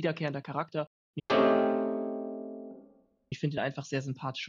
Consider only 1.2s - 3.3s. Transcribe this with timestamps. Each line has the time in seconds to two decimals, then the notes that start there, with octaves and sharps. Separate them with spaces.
1.30 A3 C4 C#4 D#4 G4 G#4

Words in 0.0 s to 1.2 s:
wiederkehrender Charakter. Und